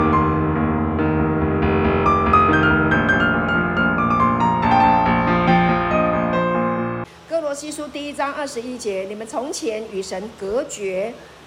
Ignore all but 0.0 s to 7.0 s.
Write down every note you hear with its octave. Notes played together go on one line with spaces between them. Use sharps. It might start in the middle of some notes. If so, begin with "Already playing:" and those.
Already playing: F1 D#2 D#3 D6
D#2 C6
D#3
D#2
F1
D#3
F1
F1
F1
F1
F1 D6
F1
D#6
D#3 G6
F6
F1
A#1 G6
G6
A#1
F6
A#2
F6
F3
A#1 F6
A#2 D6
D6
A#1 C6
F3 A#5
A#1 A5
G5
A#1 A5
A#1
F3
F3 G5
F3
A#1 D#5
A#1
F3 C5
A#2
A#2